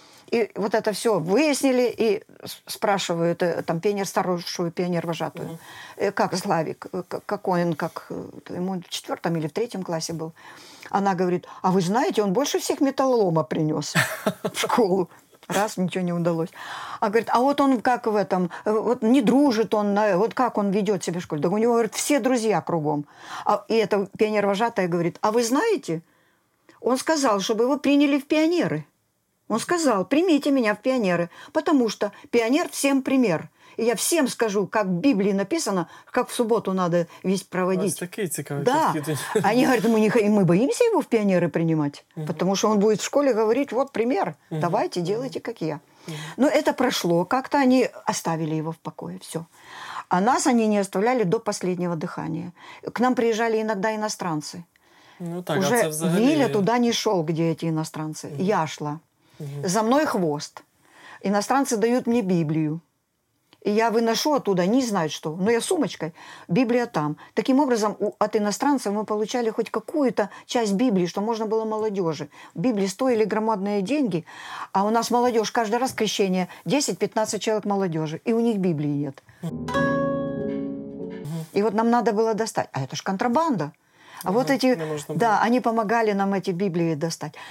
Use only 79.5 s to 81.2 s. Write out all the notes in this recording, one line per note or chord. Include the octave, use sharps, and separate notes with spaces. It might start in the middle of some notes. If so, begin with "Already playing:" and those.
Already playing: E1 D#2 D#3
B4
C#2 C#3 E3 B3 C#5
A1 A2 G#3 C#4
F#3 A3